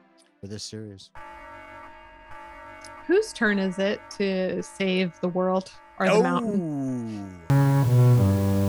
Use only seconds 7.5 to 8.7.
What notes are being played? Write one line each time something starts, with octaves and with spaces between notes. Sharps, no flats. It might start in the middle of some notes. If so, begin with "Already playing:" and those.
Already playing: C#3
B2
G2